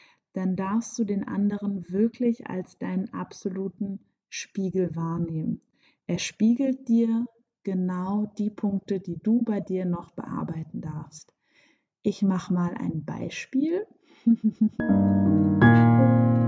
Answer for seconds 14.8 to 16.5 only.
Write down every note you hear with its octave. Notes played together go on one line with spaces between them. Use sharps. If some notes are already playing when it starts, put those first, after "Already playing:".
Already playing: A#3 D#4 G#6
G2
D#3
A#2 G#6
C4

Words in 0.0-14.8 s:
dann darfst du den anderen wirklich als deinen absoluten Spiegel wahrnehmen. Er spiegelt dir genau die Punkte, die du bei dir noch bearbeiten darfst. Ich mache mal ein Beispiel.